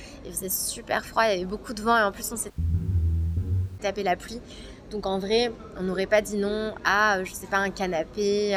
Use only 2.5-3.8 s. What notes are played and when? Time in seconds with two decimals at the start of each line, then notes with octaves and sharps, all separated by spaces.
2.58 E2
2.73 F#2
2.89 E2
3.37 F#2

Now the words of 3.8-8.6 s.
tapé la pluie. Donc en vrai, on n'aurait pas dit non à, euh, je sais pas, un canapé,